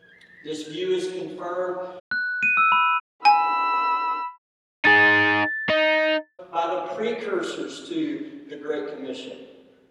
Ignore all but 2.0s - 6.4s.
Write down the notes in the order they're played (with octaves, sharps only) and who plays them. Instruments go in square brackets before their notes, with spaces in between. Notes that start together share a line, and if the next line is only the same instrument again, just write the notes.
[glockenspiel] F#6
D#7
E6
B5
[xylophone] G#5 [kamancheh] B5 E6
[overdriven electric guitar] D#4 G#4 [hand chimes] A6
[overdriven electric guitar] D#4